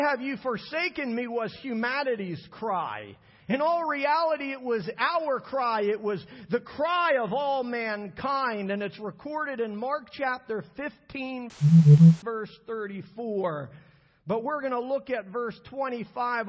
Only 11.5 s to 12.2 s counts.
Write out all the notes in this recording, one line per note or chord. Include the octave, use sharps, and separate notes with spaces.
D3
E3
D3
E3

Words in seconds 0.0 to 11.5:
have you forsaken me, was humanity's cry. In all reality, it was our cry. It was the cry of all mankind, and it's recorded in Mark chapter 15,